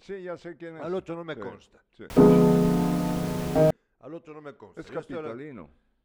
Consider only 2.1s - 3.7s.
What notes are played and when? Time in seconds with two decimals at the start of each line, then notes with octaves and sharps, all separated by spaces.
2.16 D3 F3 G#3 B3
3.55 D#3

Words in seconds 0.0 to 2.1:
Sí, ya sé quién es. Al otro no me consta.